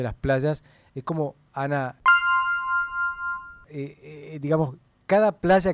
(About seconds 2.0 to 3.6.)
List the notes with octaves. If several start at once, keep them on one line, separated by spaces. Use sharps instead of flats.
C6 F6